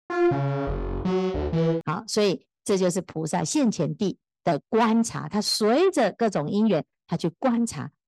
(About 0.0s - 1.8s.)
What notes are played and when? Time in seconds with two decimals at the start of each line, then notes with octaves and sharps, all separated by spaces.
0.10 F4
0.31 C#3
0.67 F#1
1.05 F#3
1.34 D2
1.53 E3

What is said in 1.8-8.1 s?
好，所以这就是菩萨现前地的观察。他随着各种因缘，他去观察，